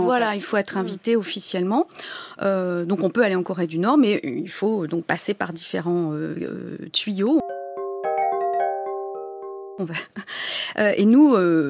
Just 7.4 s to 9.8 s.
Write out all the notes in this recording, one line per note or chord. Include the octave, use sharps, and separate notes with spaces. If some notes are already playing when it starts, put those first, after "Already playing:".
Already playing: G4 F5
C#5
G4
A#4 D#5 G5
G5
F5
G4
F5
F5
C#5 D#5 G5
G4
A#4
G4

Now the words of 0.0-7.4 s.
Voilà, il faut être mm. invité officiellement. Euh, donc on peut aller en Corée du Nord, mais il faut donc passer par différents euh, euh, tuyaux.